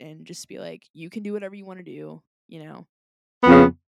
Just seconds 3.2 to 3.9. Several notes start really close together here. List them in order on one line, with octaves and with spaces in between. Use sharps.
B3 F2 C#3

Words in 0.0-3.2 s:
and just be like, you can do whatever you want to do, you know.